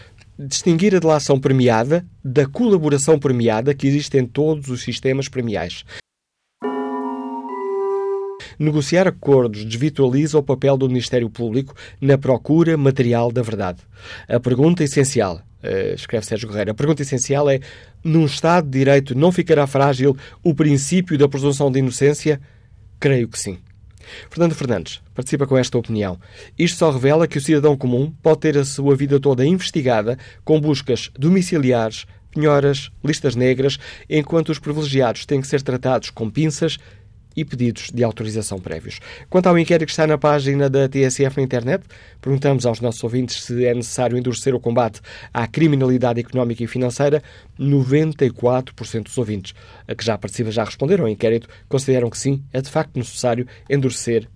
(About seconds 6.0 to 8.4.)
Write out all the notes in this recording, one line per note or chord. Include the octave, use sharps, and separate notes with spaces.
B3 C4 G#4 B5
A#5
G4 B5